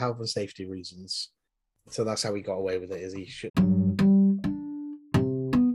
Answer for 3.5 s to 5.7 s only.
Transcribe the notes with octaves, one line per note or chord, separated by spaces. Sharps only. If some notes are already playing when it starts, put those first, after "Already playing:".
G2 F#3
G3
D4
C3
B3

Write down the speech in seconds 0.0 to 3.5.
health and safety reasons. So that's how he got away with it. Is he sh-